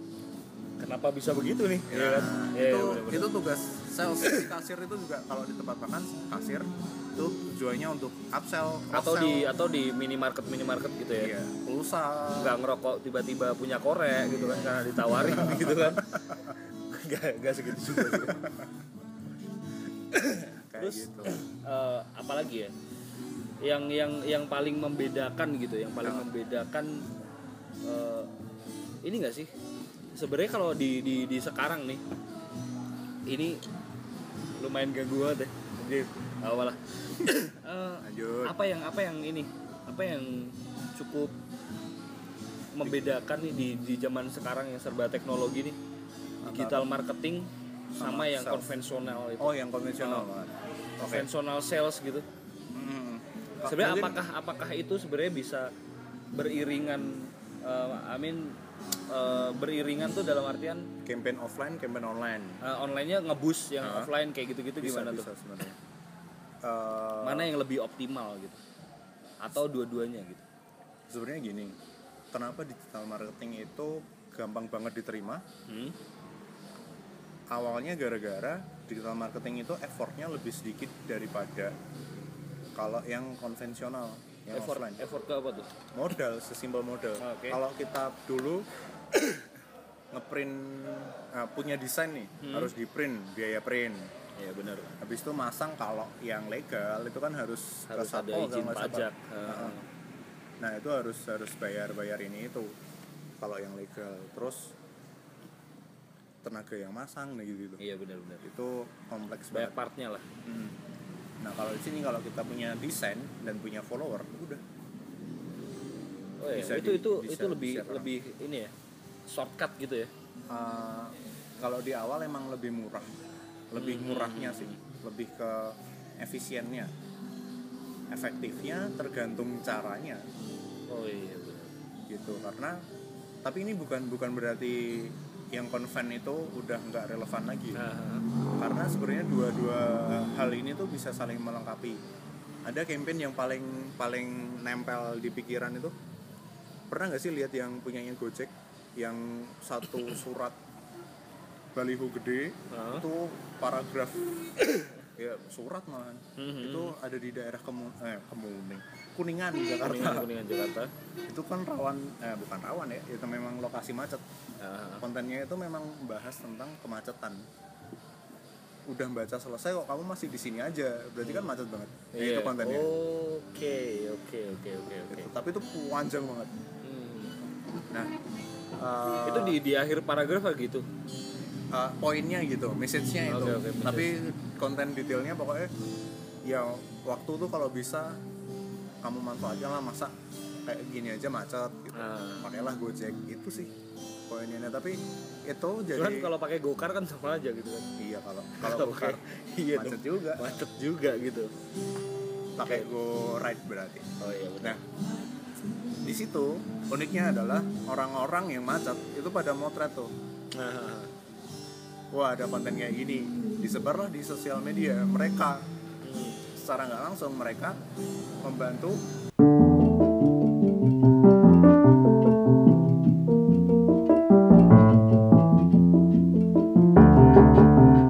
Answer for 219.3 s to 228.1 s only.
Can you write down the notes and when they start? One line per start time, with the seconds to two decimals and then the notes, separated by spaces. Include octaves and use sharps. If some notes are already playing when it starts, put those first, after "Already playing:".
219.39 D3
219.59 E2
219.79 A3
220.00 E4
220.21 D3
220.42 A3
220.61 G3
220.82 C3
221.03 C3
221.23 G3
221.43 F2
221.63 D4
221.84 C3
222.05 A3
222.25 A3
222.46 C3
222.67 E3
222.86 C3
223.07 E3
223.28 A#3
223.48 F2
223.69 A#3
223.88 E4
224.09 E4
224.30 G3
224.50 A#1
224.70 A2
224.91 A2
225.11 A2
225.32 E3
225.52 F2
225.73 F2
225.93 E4
226.14 F2
226.34 A3
226.55 E4
226.76 F3
226.96 D2
227.17 C3
227.36 D2
227.57 D2
227.77 C3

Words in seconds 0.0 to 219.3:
Kenapa bisa begitu nih ya, kan? Iya, itu iya, benar-benar. itu tugas sales Si kasir itu juga kalau di tempat makan kasir itu tujuannya untuk upsell atau cross-sell. di atau di minimarket minimarket gitu ya iya, pulsa nggak ngerokok tiba-tiba punya korek gitu kan karena ditawarin gitu kan nggak nggak segitu juga sih. terus gitu eh, apalagi ya yang yang yang paling membedakan gitu yang paling Ya. membedakan eh, ini nggak sih sebenarnya kalau di, di di sekarang nih ini lumayan ganggu banget deh. Jadi awalah Eh, lanjut. apa yang apa yang ini apa yang cukup membedakan nih di di zaman sekarang yang serba teknologi nih? Digital marketing sama, Sama yang sales. konvensional itu. Oh yang konvensional. Banget konvensional sales gitu. Hmm. sebenarnya apakah apakah itu sebenarnya bisa beriringan eh, I mean eh, beriringan tuh dalam artian campaign offline campaign online. Eh, online-nya ngebus yang Ah. offline kayak gitu-gitu bisa gimana bisa tuh? sebenarnya. Eh, mana yang lebih optimal gitu? Atau dua-duanya gitu? Sebenarnya gini kenapa digital marketing itu gampang banget diterima? Hmm? awalnya gara-gara digital marketing itu effortnya lebih sedikit daripada kalau yang konvensional yang effort offline. effort ke apa tuh? Modal sesimpel modal. Oke. kalau kita dulu ngeprint nah, punya desain nih Hmm. harus di print biaya print. Ya benar habis itu masang kalau yang legal itu kan harus harus ada Satpol, izin pajak. Heeh. Eh, nah itu harus harus bayar bayar ini itu. Kalau yang legal terus tenaga yang masang nah gitu, -gitu. iya benar-benar itu kompleks banyak banget. partnya lah. Hmm. Nah kalau di sini kalau kita punya desain dan punya follower udah. Oh iya Bisa itu di- itu bisa itu lebih lebih ini ya shortcut gitu ya? Uh, kalau di awal emang lebih murah. Lebih Hmm. murahnya sih. Lebih ke efisiennya. Efektifnya tergantung caranya. Oh iya benar. Gitu karena tapi ini bukan bukan berarti yang konven itu udah nggak relevan lagi. Ah, karena sebenarnya dua-dua hal ini tuh bisa saling melengkapi. Ada campaign yang paling paling nempel di pikiran itu. Pernah nggak sih lihat yang punyanya Gojek yang satu surat baliho gede ah. itu paragraf ya surat malahan. Mhm. itu ada di daerah kemu eh, kemuning kuningan Jakarta. Kuningan kuningan Jakarta. Itu kan rawan eh bukan rawan ya itu memang lokasi macet. Ah, kontennya itu memang bahas tentang kemacetan. Udah baca selesai kok kamu masih di sini aja. Berarti kan macet banget. Iya. itu kontennya. Oke oke oke oke oke. Gitu. tapi itu panjang banget. Hmm. nah eh, itu di di akhir paragraf gitu? eh, poinnya gitu message-nya itu. Oke, oke, message. tapi konten detailnya pokoknya ya waktu tuh kalau bisa kamu manfaatkan lah masa kayak gini aja macet gitu Ah. pakailah Gojek itu sih poinnya tapi itu jadi cuman kalau pakai gokar kan sama aja gitu kan iya kalau kalau. Gokar iya macet dong. juga macet juga gitu pakai Go Ride berarti. oh iya benar Nah, di situ uniknya adalah orang-orang yang macet itu pada motret tuh. nah, Wah ada konten kayak gini, disebarlah di sosial media. Mereka hmm. Secara nggak langsung mereka membantu